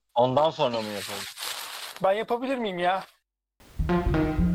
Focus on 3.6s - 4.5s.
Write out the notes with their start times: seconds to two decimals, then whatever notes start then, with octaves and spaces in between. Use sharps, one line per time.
3.79 D#3
3.89 F3
4.06 C#3
4.14 D#3
4.38 F3